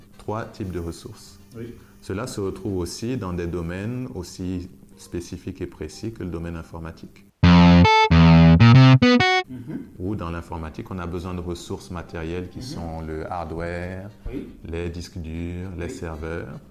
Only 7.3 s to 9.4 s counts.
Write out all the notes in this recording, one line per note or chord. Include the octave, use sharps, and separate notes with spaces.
F2
A4
E2
A#2
C3
B3
F#4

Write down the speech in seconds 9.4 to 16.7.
Mhm. Ou dans l'informatique, on a besoin de ressources matérielles qui mhm. sont le hardware, les disques durs, les serveurs.